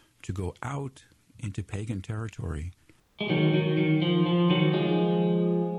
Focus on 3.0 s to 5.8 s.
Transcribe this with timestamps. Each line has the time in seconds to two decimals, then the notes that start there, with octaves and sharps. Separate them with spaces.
3.21 G#3
3.29 D#3 F#3
3.54 D#3 F#3
3.77 D#3
4.02 F3
4.26 F3
4.50 D#3 F#3
4.73 F3 G#3